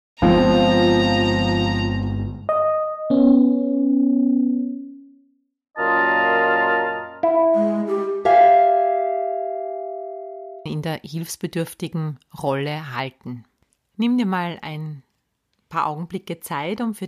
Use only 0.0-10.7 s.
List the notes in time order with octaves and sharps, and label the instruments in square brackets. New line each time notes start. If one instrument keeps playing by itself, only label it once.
[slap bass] G1 G#3 B3 [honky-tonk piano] F3 [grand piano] C4 [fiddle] A#5
[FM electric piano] D#5
B3 C#4
[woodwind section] F#2 A#2 F4 A#4 D#5 A5
[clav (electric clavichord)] E4
[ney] G#3
G4
[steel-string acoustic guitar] G4 E5 F5 G#5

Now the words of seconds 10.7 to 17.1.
in der hilfsbedürftigen Rolle halten. Nimm dir mal ein paar Augenblicke Zeit, um für